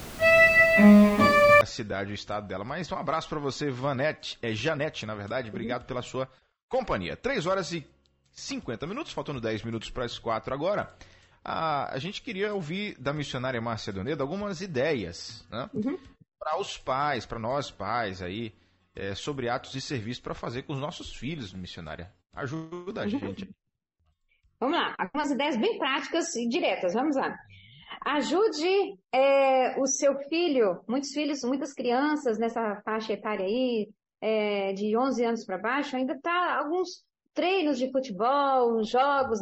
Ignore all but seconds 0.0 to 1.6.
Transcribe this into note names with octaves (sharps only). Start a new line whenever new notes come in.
E5
G#3
D5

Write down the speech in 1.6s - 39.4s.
a cidade, o estado dela. Mas um abraço para você, Vanette, é Janete, na verdade. Obrigado pela sua companhia. 3 horas e 50 minutos, faltando 10 minutos para as 4 agora. A, a gente queria ouvir da missionária Márcia Doneda algumas ideias, né? Uhum. Para os pais, para nós pais aí, é, sobre atos de serviço para fazer com os nossos filhos, missionária. Ajuda a uhum. gente. Vamos lá, algumas ideias bem práticas e diretas, vamos lá. Ajude é, o seu filho, muitos filhos, muitas crianças nessa faixa etária aí, é, de 11 anos para baixo, ainda tá alguns treinos de futebol, jogos,